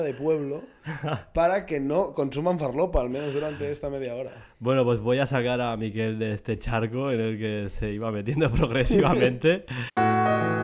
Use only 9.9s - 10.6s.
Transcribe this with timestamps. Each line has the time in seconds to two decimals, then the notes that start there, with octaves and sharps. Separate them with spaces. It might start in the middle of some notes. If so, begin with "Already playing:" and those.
9.97 A2 F#4
10.26 D#5
10.40 E3